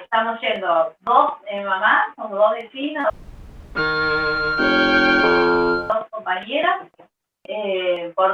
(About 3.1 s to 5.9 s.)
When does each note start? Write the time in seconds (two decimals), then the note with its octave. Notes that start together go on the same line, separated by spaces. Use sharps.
3.76 D#3 F6
4.59 F1 C#5 G5
5.23 F2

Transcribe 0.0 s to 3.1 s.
estamos yendo dos mamás, dos vecinas,